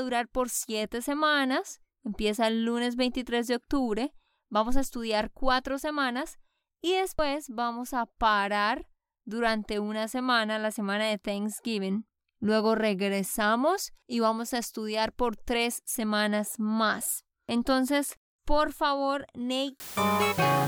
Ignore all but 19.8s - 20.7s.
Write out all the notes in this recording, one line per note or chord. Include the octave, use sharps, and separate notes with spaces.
G2 G#3 D6
G#4 C#6 E6
C#3 E3 F#4 G#4 C#5 G6 D#7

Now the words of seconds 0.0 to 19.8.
a durar por siete semanas, empieza el lunes 23 de octubre, vamos a estudiar cuatro semanas y después vamos a parar durante una semana, la semana de Thanksgiving. Luego regresamos y vamos a estudiar por tres semanas más. Entonces, por favor, Nate